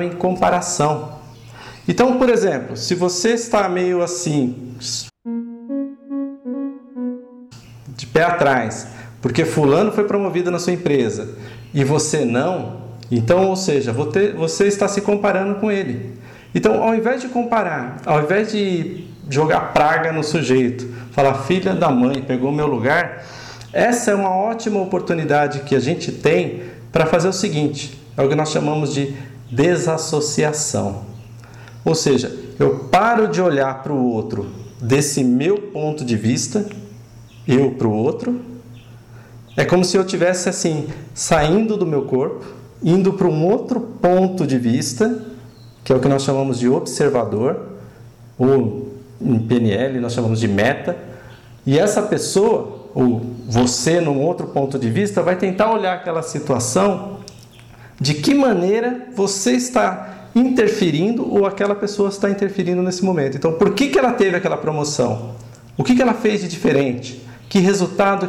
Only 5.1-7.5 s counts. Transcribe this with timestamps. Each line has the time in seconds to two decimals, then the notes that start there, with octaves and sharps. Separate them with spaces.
5.25 A#3
5.69 C#4
6.10 C#4
6.45 B3
6.53 C#4
6.95 B3